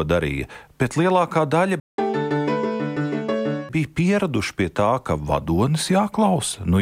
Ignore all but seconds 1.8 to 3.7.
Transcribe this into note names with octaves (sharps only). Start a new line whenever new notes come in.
A3 G4
D3 A4
D3 A4
A3 B4
A3
D3
D3
A3
A3 C#5
D3